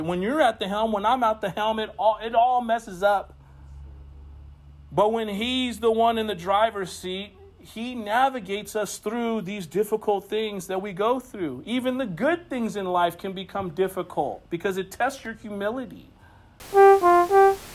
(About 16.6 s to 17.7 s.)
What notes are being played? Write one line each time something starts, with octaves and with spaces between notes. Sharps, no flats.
G4
F4
G4